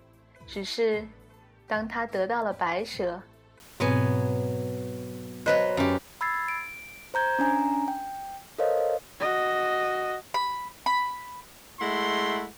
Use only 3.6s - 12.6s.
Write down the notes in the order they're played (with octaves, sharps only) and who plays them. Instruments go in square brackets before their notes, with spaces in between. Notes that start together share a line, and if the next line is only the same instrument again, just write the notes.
[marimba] G#2 B2 C4 [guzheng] F#3 B3 G#5
[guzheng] F#3 B4 C5 [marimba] D#5 F#6
[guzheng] F#2 G4
[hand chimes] B5 E6 G#6 A6 C7
D7
C5 A#5 G6 G#6
C#4 D4 G#5 A#5
G5
A4 A#4 C5 C#5 D#5 F5
[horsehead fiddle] F#4 D#5
[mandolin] B5
B5
[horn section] G#3 A3 E4 F#5 C6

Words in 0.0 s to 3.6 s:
只是，当他得到了白蛇。”